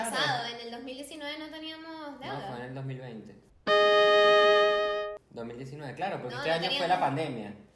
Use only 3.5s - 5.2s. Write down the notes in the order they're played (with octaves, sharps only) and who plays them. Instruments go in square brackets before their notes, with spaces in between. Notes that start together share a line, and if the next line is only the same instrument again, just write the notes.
[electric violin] G#4 D#5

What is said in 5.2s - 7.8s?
2019, claro, porque No, este no año fue teníamos. la pandemia.